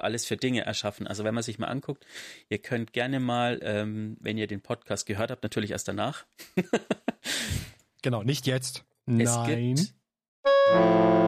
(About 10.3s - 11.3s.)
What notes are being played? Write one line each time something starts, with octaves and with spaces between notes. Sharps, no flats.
C#5
A2 F3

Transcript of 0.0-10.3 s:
alles für Dinge erschaffen. Also wenn man sich mal anguckt, ihr könnt gerne mal, ähm, wenn ihr den Podcast gehört habt, natürlich erst danach. genau, nicht jetzt. Nein. Es gibt,